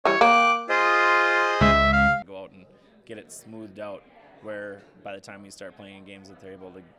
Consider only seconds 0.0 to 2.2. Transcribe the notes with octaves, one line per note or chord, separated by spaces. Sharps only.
E3 G3 C#5
A#3 G5 D6 F#6
F4 G#4 C5 D#5
C#2 C#3 G#3 E5
F5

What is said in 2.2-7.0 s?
go out and get it smoothed out. Where by the time we start playing games, that they're able to